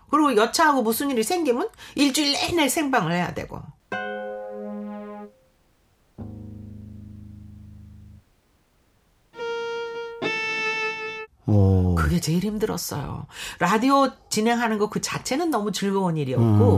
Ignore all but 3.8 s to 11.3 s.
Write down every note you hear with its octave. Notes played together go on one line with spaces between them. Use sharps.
G#3 C5 F#5
G#1 D#2 G#2
A#4
A4